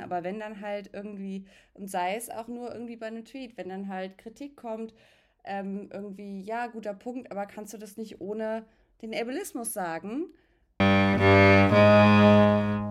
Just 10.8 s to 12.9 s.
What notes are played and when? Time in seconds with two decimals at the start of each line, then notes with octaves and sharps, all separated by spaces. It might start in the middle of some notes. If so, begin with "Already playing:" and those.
Already playing: G2 G3
11.19 G2 G3
11.73 G#2 G#3